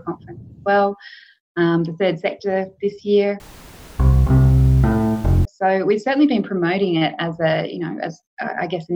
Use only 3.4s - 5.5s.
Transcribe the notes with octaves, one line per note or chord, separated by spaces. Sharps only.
C2
C2 C3
A2
F1